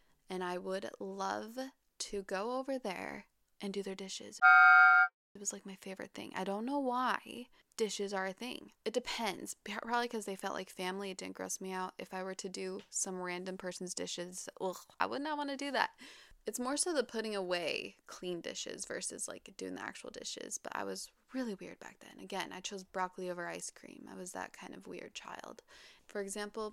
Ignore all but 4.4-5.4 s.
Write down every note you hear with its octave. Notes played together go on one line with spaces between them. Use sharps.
F#5 D#6 F6 G6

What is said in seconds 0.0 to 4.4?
and I would love to go over there and do their dishes.